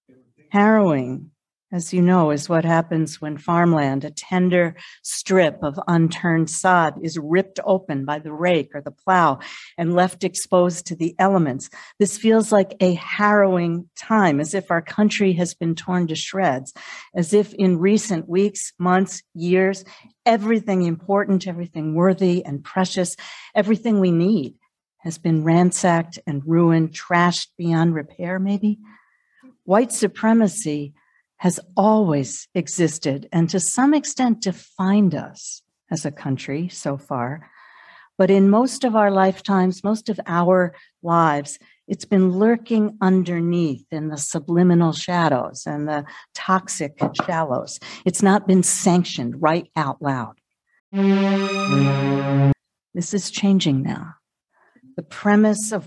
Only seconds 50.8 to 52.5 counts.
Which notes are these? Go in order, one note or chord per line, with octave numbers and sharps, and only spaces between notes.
G3
D#6
C#3